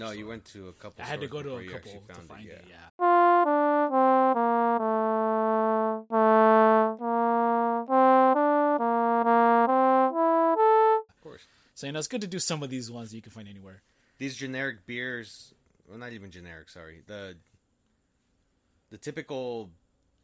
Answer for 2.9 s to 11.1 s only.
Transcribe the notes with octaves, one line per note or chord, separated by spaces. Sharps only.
F4
D4
C4
A#3
A3
A3
A#3
C4
D4
A#3
A#3
C4
E4
A4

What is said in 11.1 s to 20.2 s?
of course. So you know it's good to do some of these ones that you can find anywhere. These generic beers, well, not even generic. Sorry, the the typical